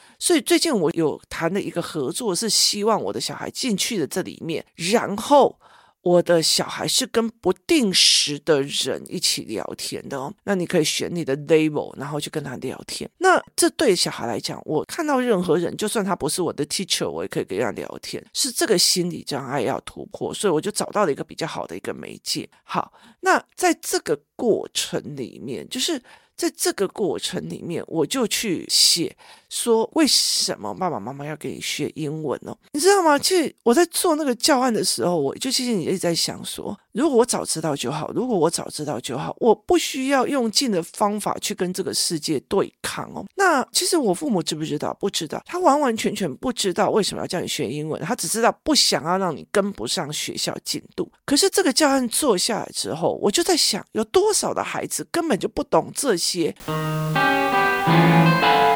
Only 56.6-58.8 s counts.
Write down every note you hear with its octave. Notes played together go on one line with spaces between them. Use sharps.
D#3
C#4 G4
B3 G4
E3 F3 A3 B3 C#4 F4
C5
A4 F5 F#5 G#5 B5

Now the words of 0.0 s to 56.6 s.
所以最近我有谈了一个合作，是希望我的小孩进去的这里面，然后。我的小孩是跟不定时的人一起聊天的哦，那你可以选你的 level，然后去跟他聊天。那这对小孩来讲，我看到任何人，就算他不是我的 teacher，我也可以跟他聊天。是这个心理障碍要突破，所以我就找到了一个比较好的一个媒介。好，那在这个过程里面，就是。在这个过程里面，我就去写说，为什么爸爸妈妈要给你学英文哦？你知道吗？其实我在做那个教案的时候，我就其实也一直在想说，如果我早知道就好，如果我早知道就好，我不需要用尽的方法去跟这个世界对抗哦。那其实我父母知不知道？不知道，他完完全全不知道为什么要叫你学英文，他只知道不想要让你跟不上学校进度。可是这个教案做下来之后，我就在想，有多少的孩子根本就不懂这些。